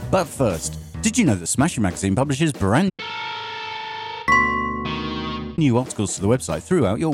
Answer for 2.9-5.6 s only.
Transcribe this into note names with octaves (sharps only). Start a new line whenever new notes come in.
A4 A#4
D2 B2 C6 C#6 B6
D#3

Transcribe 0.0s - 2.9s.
But first, did you know that Smashing Magazine publishes brand